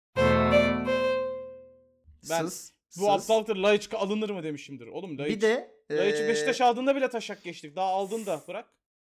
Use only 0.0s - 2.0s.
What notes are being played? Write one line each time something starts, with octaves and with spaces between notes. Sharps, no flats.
E2 B2 A3 C5
D5
C5